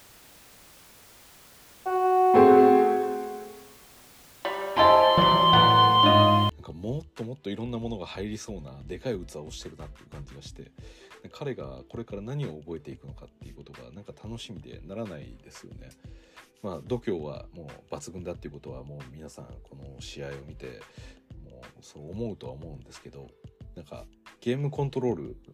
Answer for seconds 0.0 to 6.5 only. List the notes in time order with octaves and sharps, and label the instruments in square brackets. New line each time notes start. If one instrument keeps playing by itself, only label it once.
[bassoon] F#4
[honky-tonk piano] A3 C4 G#4
[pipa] G3
[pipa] E4 G4 A4 [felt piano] C5 D#5 G#5 [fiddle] C6
[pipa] C3 D5 [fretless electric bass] E3 F#3
[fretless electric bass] A2 [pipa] A#3 B3 F#5
[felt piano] G#2 [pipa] F4 D#5